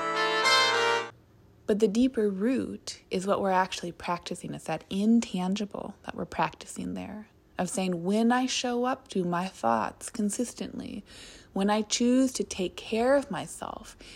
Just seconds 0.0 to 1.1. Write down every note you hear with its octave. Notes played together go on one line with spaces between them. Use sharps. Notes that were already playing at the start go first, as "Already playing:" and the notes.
Already playing: E3 A3 D4
F4 A4
A#2 A3 D4 A4 C5
G4 A#4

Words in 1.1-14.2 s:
But the deeper root is what we're actually practicing. It's that intangible that we're practicing there of saying, when I show up to my thoughts consistently, when I choose to take care of myself